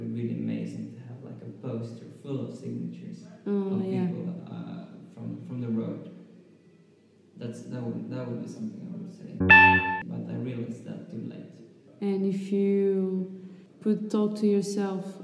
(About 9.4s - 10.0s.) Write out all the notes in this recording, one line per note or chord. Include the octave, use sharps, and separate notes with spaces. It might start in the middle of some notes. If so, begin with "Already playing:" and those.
Already playing: F#2
A5